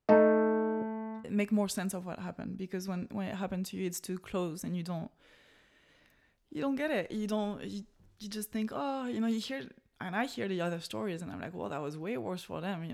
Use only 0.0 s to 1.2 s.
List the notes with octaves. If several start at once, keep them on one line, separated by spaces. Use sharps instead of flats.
A3 D#4 A4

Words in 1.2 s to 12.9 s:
make more sense of what happened. Because when when it happened to you it's too close and you don't you don't get it. You don't you, you just think oh you know you hear and i hear the other stories and i'm like well that was way worse for them you